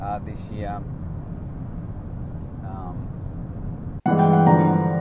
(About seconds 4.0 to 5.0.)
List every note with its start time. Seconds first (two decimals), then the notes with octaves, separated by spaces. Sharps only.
4.06 G2 E3 G#3 F#5
4.19 G5
4.33 F#5
4.46 G2 D3 F3 A#5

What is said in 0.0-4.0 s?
uh, this year. Um,